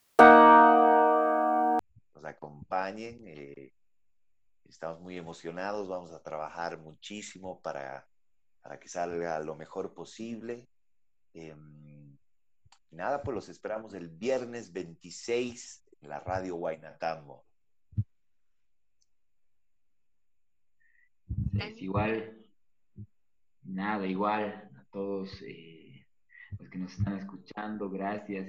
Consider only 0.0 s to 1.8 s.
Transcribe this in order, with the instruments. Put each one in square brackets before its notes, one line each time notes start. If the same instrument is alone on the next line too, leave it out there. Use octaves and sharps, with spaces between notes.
[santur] A#3 D#4 F#5